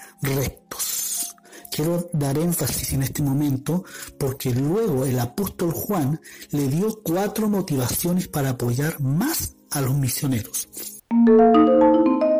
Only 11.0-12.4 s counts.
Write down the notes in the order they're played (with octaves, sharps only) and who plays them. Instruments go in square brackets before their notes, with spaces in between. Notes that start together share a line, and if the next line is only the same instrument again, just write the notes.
[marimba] A#3
A4
F5
D#4
C5
A5
E4
C4
D#5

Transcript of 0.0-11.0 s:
rectos. Quiero dar énfasis en este momento porque luego el apóstol Juan le dio cuatro motivaciones para apoyar más a los misioneros.